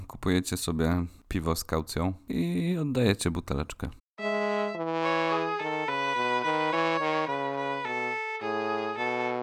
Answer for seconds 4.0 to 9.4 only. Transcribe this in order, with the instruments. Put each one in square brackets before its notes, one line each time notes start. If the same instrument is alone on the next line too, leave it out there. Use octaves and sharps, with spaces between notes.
[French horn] G#3 [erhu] E5
[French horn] E3
[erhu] C#5
G#4
[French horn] D#3 [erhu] A4
[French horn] C#3 [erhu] B4
[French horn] B2
[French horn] D#3 [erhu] B4
[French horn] E3 [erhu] C#5
[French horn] D#3
[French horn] C#3 [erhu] B4
[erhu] B4
[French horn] B2 [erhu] A4
[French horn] A2 [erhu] G#4
[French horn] B2 [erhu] A4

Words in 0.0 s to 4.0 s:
Kupujecie sobie piwo z kaucją i oddajecie buteleczkę.